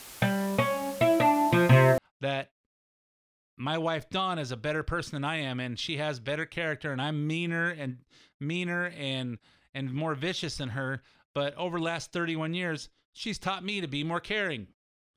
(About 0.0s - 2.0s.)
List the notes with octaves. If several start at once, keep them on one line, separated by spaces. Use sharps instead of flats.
G3
C#4
E4
D4
F3
C3